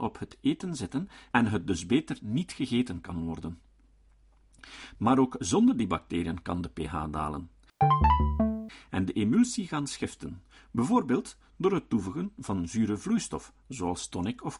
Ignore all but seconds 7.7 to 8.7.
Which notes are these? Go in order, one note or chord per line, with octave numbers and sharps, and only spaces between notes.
D3 G5
C6
D2 A5
B5
D2
A3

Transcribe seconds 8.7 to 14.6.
en de emulsie gaan schiften, bijvoorbeeld door het toevoegen van zure vloeistof, zoals tonic of